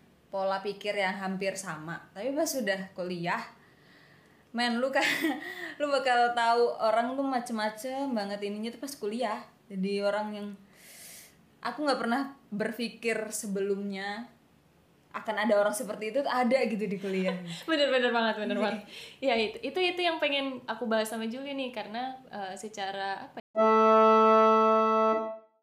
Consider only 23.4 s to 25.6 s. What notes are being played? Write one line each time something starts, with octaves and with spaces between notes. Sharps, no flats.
A3 E5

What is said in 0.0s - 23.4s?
pola pikir yang hampir sama. Tapi pas sudah kuliah men lu kan lu bakal tahu orang tuh macem-macem banget ininya tuh pas kuliah. Jadi orang yang aku nggak pernah berpikir sebelumnya akan ada orang seperti itu ada gitu di kuliah. Bener-bener banget bener banget. Ya itu itu itu yang pengen aku bahas sama Julie nih karena uh, secara apa